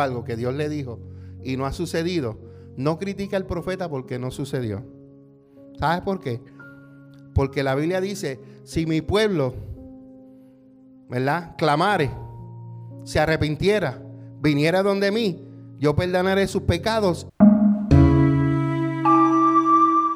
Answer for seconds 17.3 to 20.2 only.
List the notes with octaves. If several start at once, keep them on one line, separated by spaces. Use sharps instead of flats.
G#3 A#3 C#4
E2 C#3 E4
G#5 D6